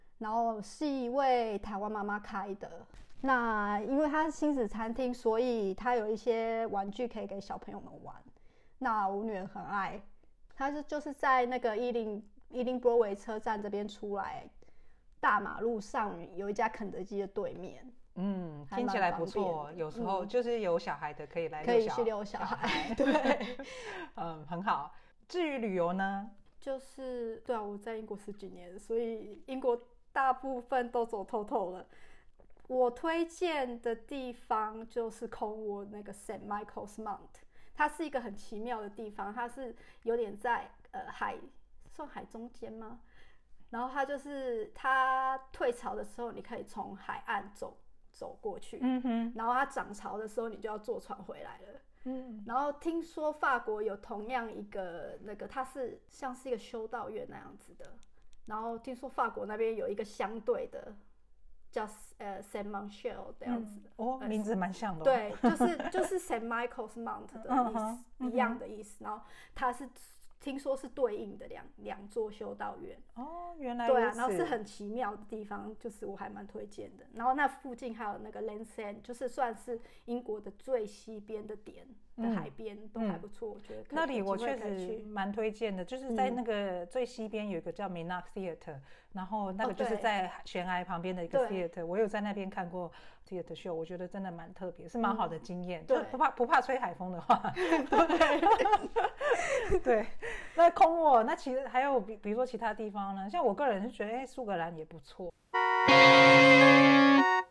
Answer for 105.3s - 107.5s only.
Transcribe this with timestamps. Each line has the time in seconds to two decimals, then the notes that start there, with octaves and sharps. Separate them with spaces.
105.54 F#4 A#4 B5
105.89 C#4 C5 F5
106.61 C#5 D5 G#5
107.18 F#4 A#5